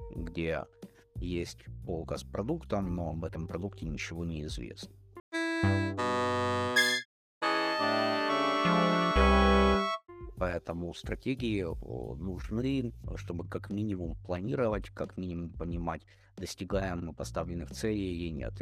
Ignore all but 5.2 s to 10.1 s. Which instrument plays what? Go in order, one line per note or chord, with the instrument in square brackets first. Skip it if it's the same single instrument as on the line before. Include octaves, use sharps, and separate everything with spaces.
[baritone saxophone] E4
[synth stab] G2
[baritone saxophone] B2
[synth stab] G#6 A6 C7
[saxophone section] E3 C#4 G#4 [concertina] D#5 A5
[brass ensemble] A2 [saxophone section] G3 A3 D4
[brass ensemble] C#3 C#4 [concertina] E5 C#6
[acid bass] F3 [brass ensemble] G#3
[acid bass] C2 [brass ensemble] G3 [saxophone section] C#4 B4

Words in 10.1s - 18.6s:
Поэтому стратегии нужны, чтобы как минимум планировать, как минимум понимать, достигаем мы поставленных целей или нет.